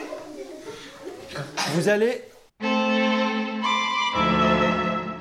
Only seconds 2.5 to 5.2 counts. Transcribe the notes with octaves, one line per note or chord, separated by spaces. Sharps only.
A3 C4 A4
B5 C6 D6
D2 G#2 F3 E5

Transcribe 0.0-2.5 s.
Vous allez